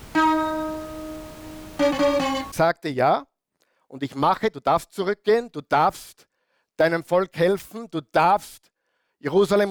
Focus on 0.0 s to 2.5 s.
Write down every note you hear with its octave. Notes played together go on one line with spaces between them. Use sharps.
D#4
C#4
C4
C#4
C4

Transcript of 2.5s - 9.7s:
sagte ja. Und ich mache, du darfst zurückgehen, du darfst deinem Volk helfen, du darfst Jerusalem